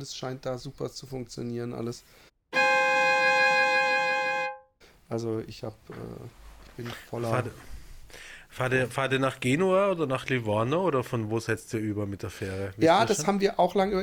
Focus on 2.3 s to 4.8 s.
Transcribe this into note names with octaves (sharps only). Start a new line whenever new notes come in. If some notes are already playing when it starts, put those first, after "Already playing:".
C5 G#5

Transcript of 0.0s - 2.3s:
Das scheint da super zu funktionieren alles.